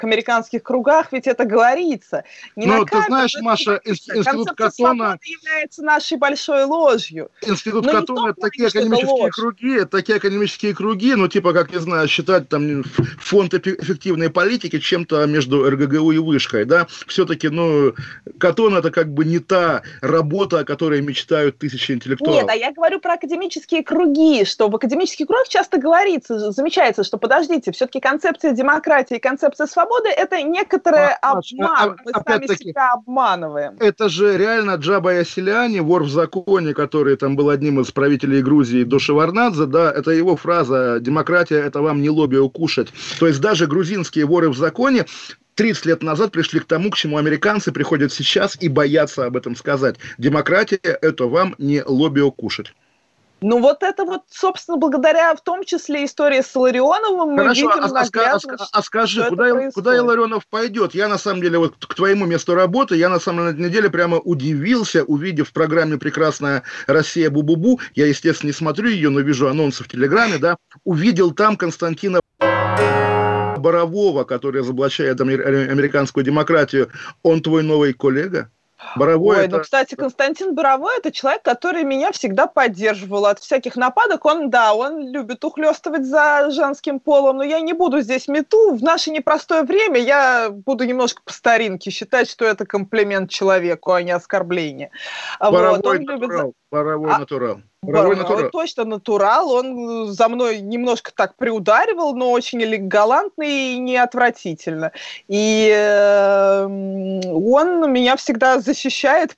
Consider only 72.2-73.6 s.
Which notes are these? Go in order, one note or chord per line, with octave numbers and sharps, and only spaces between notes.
G#2 F#3 E4 C5 C#5
G#3 C#4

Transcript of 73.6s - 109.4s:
Борового, который разоблачает американскую демократию. Он твой новый коллега? Боровой Ой, это... ну, кстати, Константин Боровой– это человек, который меня всегда поддерживал от всяких нападок. Он, да, он любит ухлёстывать за женским полом, но я не буду здесь мету. В наше непростое время я буду немножко по старинке считать, что это комплимент человеку, а не оскорбление. Боровой вот, он любит... Боровой а... натурал. Натурал. Он точно натурал, он за мной немножко так приударивал, но очень галантно и не отвратительно. И э, он меня всегда защищает,